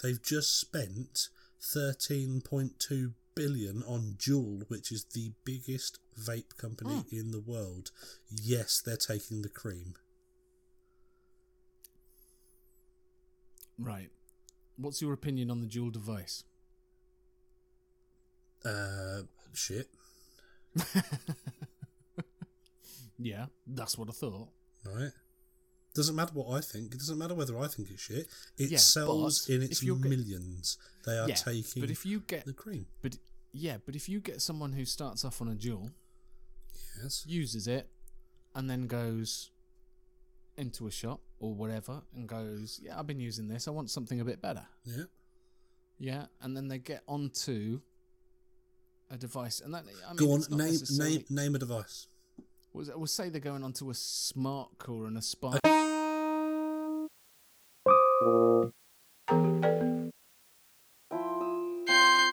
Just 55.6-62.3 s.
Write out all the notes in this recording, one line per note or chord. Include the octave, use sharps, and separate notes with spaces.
D#4
C5 D6 D#6
A#2
E3 B3 G#4 A#4 G5 A#5
G4
A4 B4 D5 G5
B3
F3 E4 G5
D#6 E6
C4 F4 G6 C7